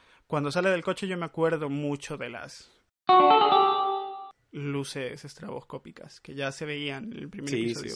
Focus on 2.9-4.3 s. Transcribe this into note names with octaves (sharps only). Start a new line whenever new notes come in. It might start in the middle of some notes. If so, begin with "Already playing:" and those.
F#4
D4
A4
G#4
G4